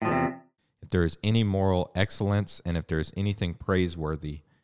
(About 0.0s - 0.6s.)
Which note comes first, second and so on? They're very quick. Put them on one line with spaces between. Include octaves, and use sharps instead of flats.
A2 F3 E2 C3